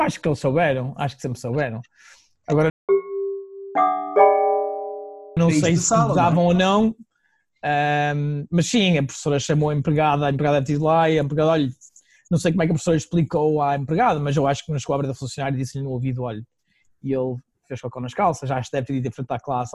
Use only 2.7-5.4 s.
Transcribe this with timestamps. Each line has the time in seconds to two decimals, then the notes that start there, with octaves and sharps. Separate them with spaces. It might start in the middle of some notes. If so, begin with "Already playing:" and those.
2.89 G4
3.75 D4 E5 F#5 D6 D#6
4.16 G#4 D5 D#5 G5 B5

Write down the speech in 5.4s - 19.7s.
não Tens sei de se sala, usavam não é? ou não, ahm, mas sim, a professora chamou a empregada, a empregada lá e a empregada, olha, não sei como é que a professora explicou à empregada, mas eu acho que na escola da funcionária disse-lhe no ouvido, olha, e ele fez cocô nas calças, já deve ter ido em frente à classe,